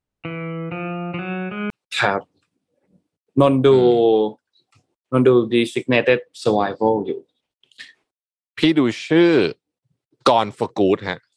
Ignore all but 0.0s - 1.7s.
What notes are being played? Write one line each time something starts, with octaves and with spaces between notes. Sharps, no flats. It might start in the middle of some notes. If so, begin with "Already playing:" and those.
E3
F3
F3
F#3
G#3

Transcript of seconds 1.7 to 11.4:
ครับนนท์ดู นนท์ดู Designated Survival อยู่ พี่ดูชื่อ Gone for Good ฮะ